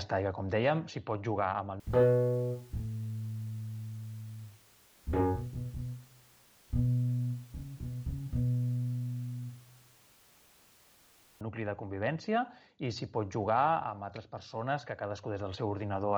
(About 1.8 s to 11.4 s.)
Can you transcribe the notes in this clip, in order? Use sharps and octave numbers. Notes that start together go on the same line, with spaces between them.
A2
B2
A2
E2
F#2
B2
B2
B2
B2
C#3
B2
C#3
B2